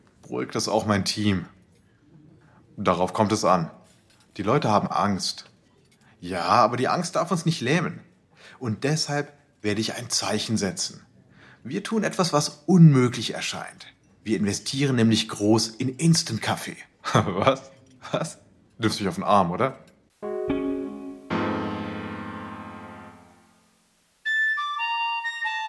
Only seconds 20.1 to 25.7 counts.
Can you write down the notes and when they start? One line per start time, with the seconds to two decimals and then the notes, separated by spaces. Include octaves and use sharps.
20.23 G#3 F#4
20.50 C#4
21.30 F2 G#2 F3 A3 B3 C4
24.25 A6
24.57 D6
24.78 A#5
25.23 A#6
25.44 A5